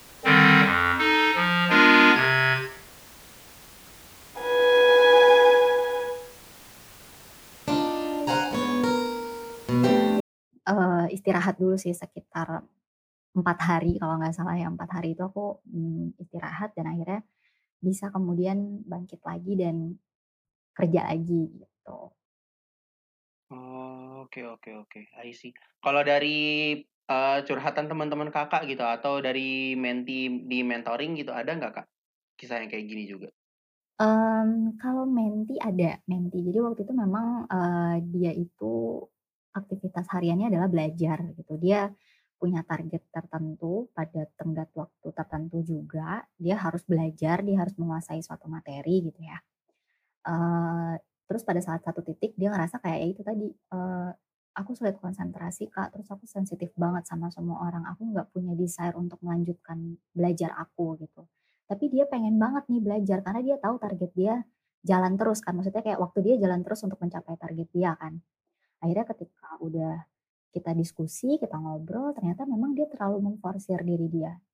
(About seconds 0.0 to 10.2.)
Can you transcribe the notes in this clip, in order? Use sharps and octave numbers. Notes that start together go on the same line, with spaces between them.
D3 D#3 G3 C4
F2
D#4 A4
F3
G#3 B3 D4 F4 A#4
C3 G#6
B4 G#5
D4 D#4 F4
C5 F5 F#5 G#5 A#5
G#2 B3 C#5
A#4
B2
F2 A3 D4 G4 C5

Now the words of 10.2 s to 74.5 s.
eee, istirahat dulu sih sekitar 4 hari kalau nggak salah ya, 4 hari itu aku, mmm, istirahat dan akhirnya bisa kemudian bangkit lagi dan kerja lagi gitu. Oh, oke oke oke, I see. Kalau dari, eee, curhatan teman-teman Kakak gitu atau dari menti di mentoring gitu ada nggak Kak, kisah yang kayak gini juga? Mmm, kalau menti ada, menti. Jadi waktu itu memang, eee, dia itu aktivitas hariannya adalah belajar gitu. Dia punya target tertentu pada tenggat waktu tertentu juga, dia harus belajar, dia harus menguasai suatu materi gitu ya. Eee, terus pada saat satu titik dia ngerasa kayak ya itu tadi, eee, "Aku sulit konsentrasi Kak, terus aku sensitif banget sama semua orang, aku nggak punya desire untuk melanjutkan belajar aku," gitu. Tapi dia pengen banget nih belajar karena dia tahu target dia jalan terus kan, maksudnya kayak waktu dia jalan terus untuk mencapai target dia kan. Akhirnya ketika udah kita diskusi, kita ngobrol, ternyata memang dia terlalu memforsir diri dia.